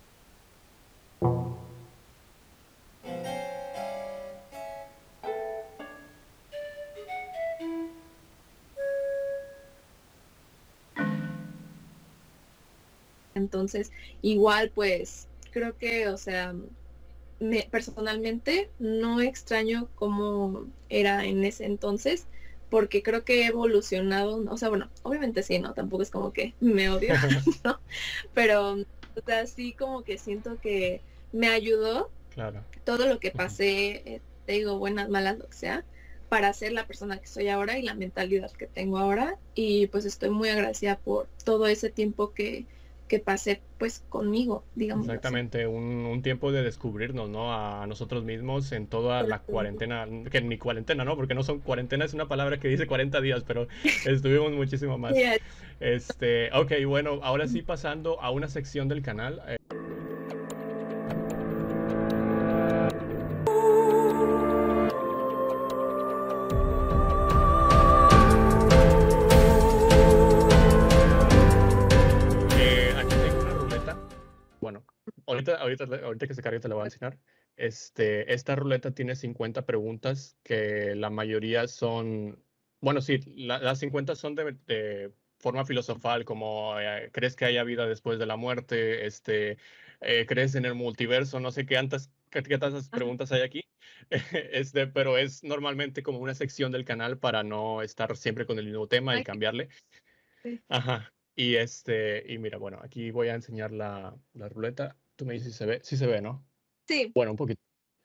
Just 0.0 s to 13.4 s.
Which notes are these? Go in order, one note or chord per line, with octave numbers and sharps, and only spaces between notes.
F2 B2
G#2 B2 F3
C#4 C5 F5 G5 A#5
G3 C#4 E4 F4
C#4 E5
A4 B4 E5 G5
D4 C#5
D5
G#4
F#5
E5
E4
C#5
D#3 F3 G#3 B3 C#4 D4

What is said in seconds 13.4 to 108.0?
entonces igual pues creo que, o sea, me, personalmente no extraño cómo era en ese entonces, porque creo que he evolucionado, o sea, bueno, obviamente sí, ¿no? Tampoco es como que me odio, ¿no? Pero, o sea, sí como que siento que me ayudó claro. todo lo que pasé, eh, te digo, buenas, malas, lo que sea, para ser la persona que soy ahora y la mentalidad que tengo ahora. Y pues estoy muy agradecida por todo ese tiempo que, que pasé pues conmigo, digamos. Exactamente, un, tiempo de descubrirnos, ¿no? A nosotros mismos en toda la cuarentena, que ni cuarentena, ¿no? Porque no son cuarentena, es una palabra que dice 40 días, pero estuvimos muchísimo más. Este, ok, bueno, ahora sí pasando a una sección del canal. Eh, Ahorita, ahorita, ahorita que se cargue te la voy a enseñar. Este, esta ruleta tiene 50 preguntas que la mayoría son, bueno, sí, las 50 son de, forma filosofal, como eh, crees que haya vida después de la muerte, este, eh, crees en el multiverso, no sé qué tantas, qué, tantas preguntas hay aquí, este, pero es normalmente como una sección del canal para no estar siempre con el mismo tema y cambiarle. Ajá. Y este, y mira, bueno, aquí voy a enseñar la, la ruleta me dices si se ve, si se ve, ¿no? Sí. Bueno, un poquito.